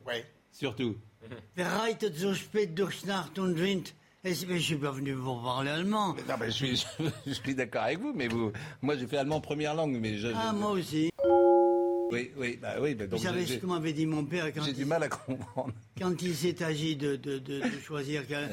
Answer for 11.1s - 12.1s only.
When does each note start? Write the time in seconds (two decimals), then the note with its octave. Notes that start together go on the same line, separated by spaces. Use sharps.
11.19 C#5
11.24 F4
11.29 G#5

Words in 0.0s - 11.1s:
Oui. Surtout. Bereitet so spät durch Nacht und Wind je ne suis pas venu pour parler allemand. je suis, d'accord avec vous, mais vous, moi j'ai fait allemand première langue. Mais ah, moi aussi.